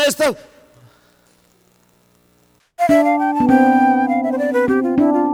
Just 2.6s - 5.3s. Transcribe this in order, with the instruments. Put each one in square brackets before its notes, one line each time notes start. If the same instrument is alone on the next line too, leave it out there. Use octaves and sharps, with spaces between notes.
[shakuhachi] F5
[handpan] D4 [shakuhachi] E5
[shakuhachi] F5
G5
A5
[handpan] B3
[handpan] C4 [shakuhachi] G5
[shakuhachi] F5
E5
C5
D5
B4
[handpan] C4 [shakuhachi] G4
[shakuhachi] F4
[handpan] D4 [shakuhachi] E4
[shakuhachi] F4